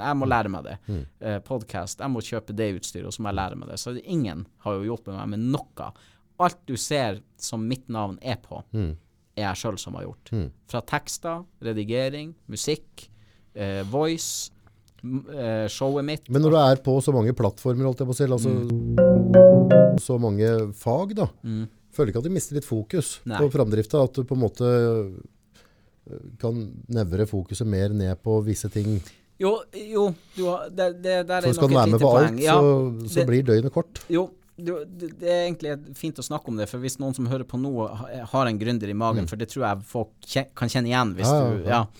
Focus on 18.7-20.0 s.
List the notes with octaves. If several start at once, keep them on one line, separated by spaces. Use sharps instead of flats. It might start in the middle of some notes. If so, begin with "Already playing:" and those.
Already playing: A#2
A#1
F#3 C5
A#2
F#3 C#5
C3
D#3 C5 D#5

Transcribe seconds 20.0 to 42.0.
så mange fag da, føler ikke at du mister litt fokus Nei. på framdrifta, at du på en måte øh, kan nevre fokuset mer ned på visse ting. Jo, jo, du har, det, det der er Så skal du være med på alt. Ja, så, så det- blir døgnet kort. Jo, det, er egentlig fint å snakke om det, for hvis noen som hører på nå har en gründer i magen, for det tror jeg folk kan kjenne igjen hvis Mm. Ja, ja, du, ja,